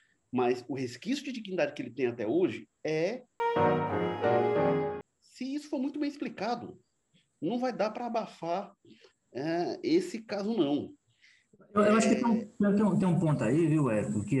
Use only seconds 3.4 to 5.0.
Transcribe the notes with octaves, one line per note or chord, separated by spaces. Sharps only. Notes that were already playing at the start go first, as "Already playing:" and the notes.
Already playing: A#4
G#2 D#3 F#3 B3 D4
G#2 F3 G#3 G#4
A#2 G#3 D4 F#4 A#4
F2 D#3 G#3 D4